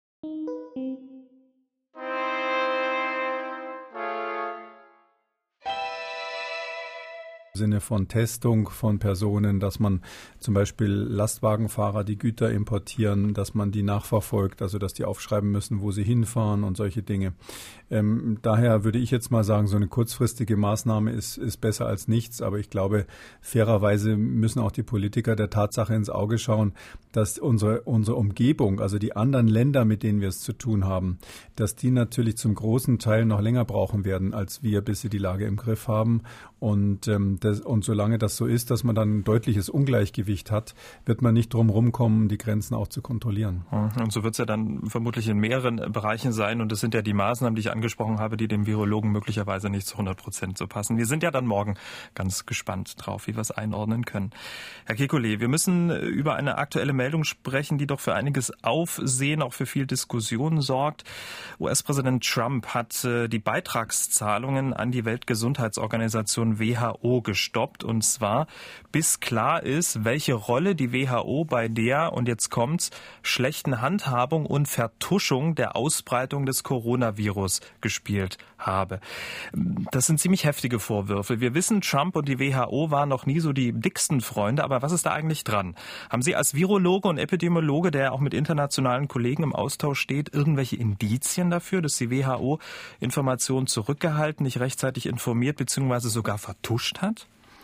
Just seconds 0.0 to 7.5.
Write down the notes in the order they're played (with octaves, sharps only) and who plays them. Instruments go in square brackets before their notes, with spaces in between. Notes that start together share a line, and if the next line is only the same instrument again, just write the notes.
[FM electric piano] D#4
B4
C4
[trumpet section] C4 D#4 E4 C5
A3 F4 G#4 C#5 F5
[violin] B4 D5 [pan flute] E5 [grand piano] G5 G7 [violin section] E6